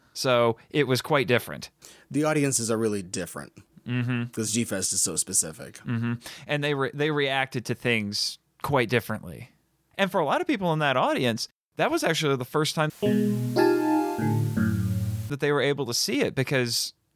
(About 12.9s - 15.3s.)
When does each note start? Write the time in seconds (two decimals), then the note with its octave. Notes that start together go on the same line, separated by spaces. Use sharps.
13.03 B2 G#3
13.56 D#4 F4 G4 F5 G#5 A5
14.18 A2 D3
14.57 F#2 A2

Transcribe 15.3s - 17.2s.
that they were able to see it because